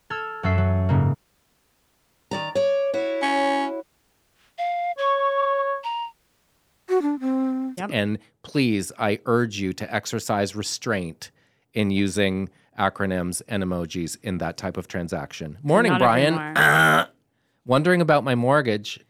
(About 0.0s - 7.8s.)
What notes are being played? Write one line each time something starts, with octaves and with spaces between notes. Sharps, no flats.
A4 E6 F6 G#6
F#2 F#3 A4 E5 C7
F#3
G#2 C#3 A#3
D#3 D5 A#5
C#5 D5
E4 F#4 C#5
C#4
F5
C#5 C#6
A#5
F#4
D4
C4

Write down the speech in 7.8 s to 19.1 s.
Yep. And please, I urge you to exercise restraint in using acronyms and emojis in that type of transaction. Morning, Not Brian. Wondering about my mortgage?